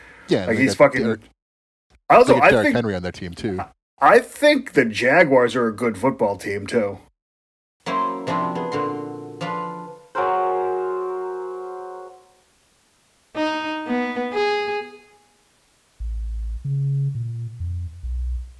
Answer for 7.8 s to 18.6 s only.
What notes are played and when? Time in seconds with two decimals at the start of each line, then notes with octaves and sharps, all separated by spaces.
7.86 F#3 A#3 C#4 E4 C5
8.27 C3 F3 G3 D4 E4
8.55 B3 G#4
8.72 A#2 D3 F#4 C6
9.41 F3 D4 F4 B4
10.15 F#3 G#4 A#4 C5
13.35 D#4
13.87 B3
14.33 G#4
16.00 A1
16.65 C#3
17.15 A#2
17.60 F2
18.03 B1